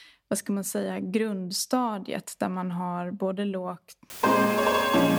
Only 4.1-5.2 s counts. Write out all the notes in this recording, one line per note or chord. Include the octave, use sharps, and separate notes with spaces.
A#2 G#3 C4 C5
C#5
C5
C#5
A#2 F3 G#3 C#4 C#5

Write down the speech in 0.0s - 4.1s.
vad ska man säga, grundstadiet där man har både lågt